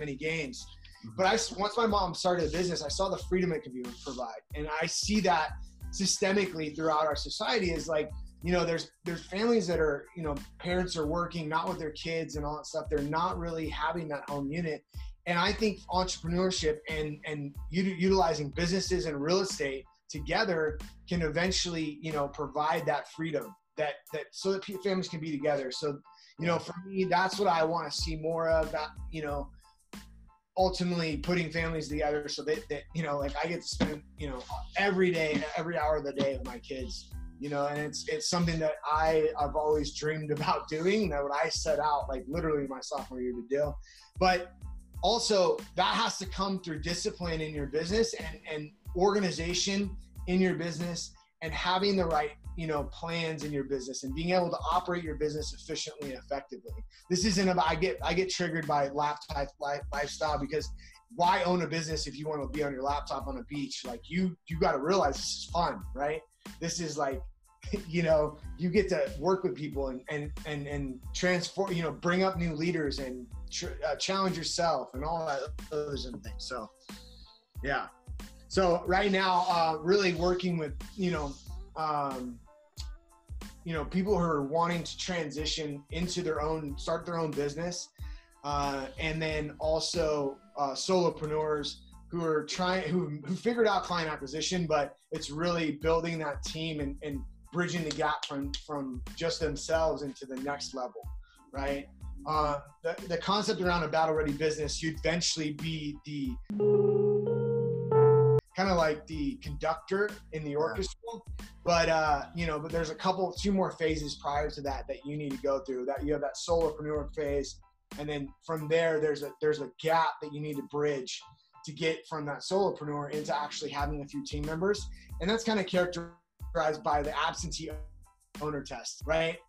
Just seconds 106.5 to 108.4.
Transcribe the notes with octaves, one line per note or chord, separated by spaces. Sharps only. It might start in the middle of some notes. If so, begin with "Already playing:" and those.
Already playing: G#3
C3 G#4
G4
G#4
G#3
C3 A#4
F3
C3 A4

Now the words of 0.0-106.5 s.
many games. Mm-hmm. but I once my mom started a business, I saw the freedom it could be provide, and I see that systemically throughout our society is like you know there's there's families that are you know parents are working not with their kids and all that stuff. They're not really having that home unit and i think entrepreneurship and and utilizing businesses and real estate together can eventually you know provide that freedom that that so that families can be together. So you know for me that's what i want to see more of that you know ultimately putting families together so that, that you know like i get to spend you know every day every hour of the day with my kids you know and it's it's something that i i've always dreamed about doing that what i set out like literally my sophomore year to do. But also that has to come through discipline in your business and and organization in your business and having the right you know plans in your business and being able to operate your business efficiently and effectively. This isn't about i get i get triggered by laptop lifestyle because why own a business if you want to be on your laptop on a beach? Like you you got to realize this is fun right? This is like you know you get to work with people and and and, and transform you know bring up new leaders and tr- uh, challenge yourself and all that those and things. So yeah. So right now, uh, really working with you know, um, you know, people who are wanting to transition into their own, start their own business, uh, and then also uh, solopreneurs who are trying, who who figured out client acquisition, but it's really building that team and, and bridging the gap from from just themselves into the next level, right? Uh, the, the concept around a battle ready business, you'd eventually be the